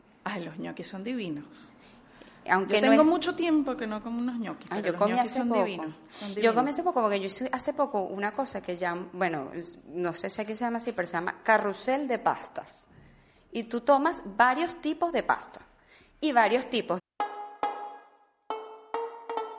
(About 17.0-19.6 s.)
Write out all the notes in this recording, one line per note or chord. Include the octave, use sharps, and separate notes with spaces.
G#4
G#4
A4
A#4
A#4
A4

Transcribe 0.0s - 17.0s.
Ay, los ñoquis son divinos. Aunque Yo no tengo es- mucho tiempo que no como unos ñoquis. Ah, yo comí hace son poco. divinos, son Yo comí hace poco porque yo hice hace poco una cosa que ya, bueno, no sé si aquí se llama así, pero se llama carrusel de pastas. Y tú tomas varios tipos de pasta y varios tipos